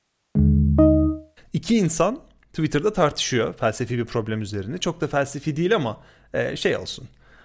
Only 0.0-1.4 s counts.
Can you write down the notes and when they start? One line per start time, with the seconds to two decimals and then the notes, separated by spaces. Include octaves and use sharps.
0.35 D#2 D3 G#3
0.78 D#4 D#5